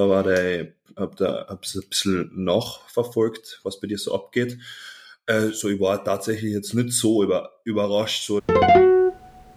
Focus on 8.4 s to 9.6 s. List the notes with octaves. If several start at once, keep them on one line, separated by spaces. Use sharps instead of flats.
A4
C5
F#5
F5
F#4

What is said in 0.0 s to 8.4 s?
da war der, hab da hab's ein bisschen nachverfolgt, was bei dir so abgeht. Also ich war tatsächlich jetzt nicht so über, überrascht, so